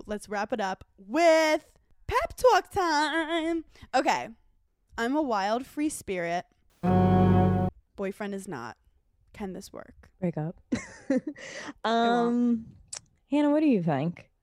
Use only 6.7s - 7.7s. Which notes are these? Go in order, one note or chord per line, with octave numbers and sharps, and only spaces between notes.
G1 F#3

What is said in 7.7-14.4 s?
Boyfriend is not. Can this work? Break up. um, Hannah, what do you think?